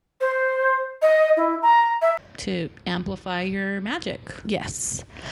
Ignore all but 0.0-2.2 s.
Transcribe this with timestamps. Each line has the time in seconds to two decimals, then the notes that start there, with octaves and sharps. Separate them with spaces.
0.21 C5
1.02 D#5
1.37 E4
1.62 A#5
2.02 E5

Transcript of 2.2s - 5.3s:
to amplify your magic. yes.